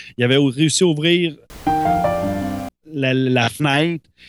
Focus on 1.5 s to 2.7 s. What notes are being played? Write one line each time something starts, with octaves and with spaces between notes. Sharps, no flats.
D#3 G5
F2 F5
F2 D5
G2
C4